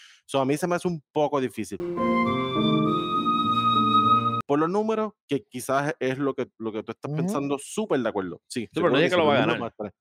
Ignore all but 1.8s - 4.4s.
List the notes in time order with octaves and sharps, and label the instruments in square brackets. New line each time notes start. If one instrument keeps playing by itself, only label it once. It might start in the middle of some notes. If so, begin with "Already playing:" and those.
Already playing: [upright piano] F3
[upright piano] A#3 F4 C5 [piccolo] C6
[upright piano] C3 [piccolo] D6
[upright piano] D#3 A3 D#4
[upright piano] F3 [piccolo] D#6
[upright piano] A#3 D4
A#2
A3 D4
A#2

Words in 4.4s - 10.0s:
Por los números, que quizás es lo que, lo que tú estás Ujú. pensando, súper de acuerdo. Sí, pero no dije que sí, lo va a ganar.